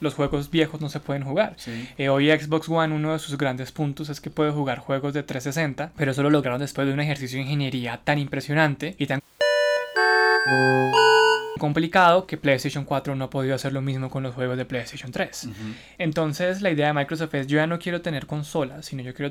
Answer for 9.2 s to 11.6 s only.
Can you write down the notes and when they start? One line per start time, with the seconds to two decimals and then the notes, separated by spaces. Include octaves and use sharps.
9.41 B4 D5
9.96 F#4 A4 G6
10.47 C3 G#5
10.93 A4 A#5 B5 F#6